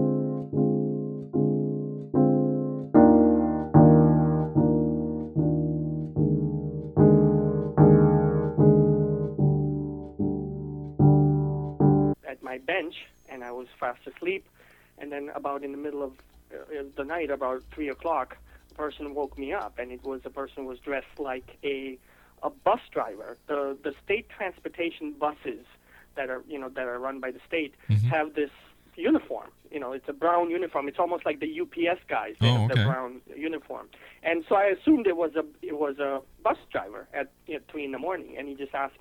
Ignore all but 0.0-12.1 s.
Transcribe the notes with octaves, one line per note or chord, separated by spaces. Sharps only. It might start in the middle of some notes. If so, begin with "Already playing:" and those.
Already playing: D3 G#3 C4 F4
D3 G#3 C4 F4
D3 G#3 C4 F4
D3 G#3 C4 F4
D#2 D#3 A#3 D4 F4
D#2 D#3 A#3 D4 F4
D#2 D#3 A#3 D4 F4
D#2 D#3 A#3 D4 F4
D#2 D3 G#3
D#2 D3 G#3
D#2 D3 G#3
D#2 D3 G#3
D2 D3 G3
D2 D3 G3
D2 D3 G3
D2 D3 G3